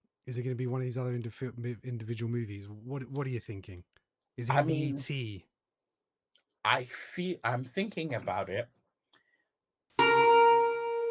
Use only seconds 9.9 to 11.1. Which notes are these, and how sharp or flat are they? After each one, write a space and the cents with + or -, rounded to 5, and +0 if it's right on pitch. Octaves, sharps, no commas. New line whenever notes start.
A#4 +0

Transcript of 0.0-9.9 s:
is it going to be one of these other indiv- individual movies? What What are you thinking? Is it I going to be mean- ET? I feel I'm thinking about it.